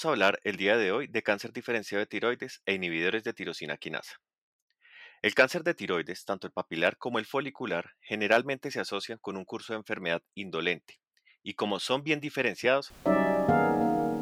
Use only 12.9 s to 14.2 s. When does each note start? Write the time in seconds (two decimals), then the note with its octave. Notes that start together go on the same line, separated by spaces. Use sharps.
13.06 F#3 G3 C#4 D#4 D5 E5
13.49 D#3 A#3 B3 G#4 A#4 F5
13.81 A#3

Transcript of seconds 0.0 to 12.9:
a hablar el día de hoy de cáncer diferenciado de tiroides e inhibidores de tirosina quinasa. El cáncer de tiroides, tanto el papilar como el folicular, generalmente se asocian con un curso de enfermedad indolente, y como son bien diferenciados,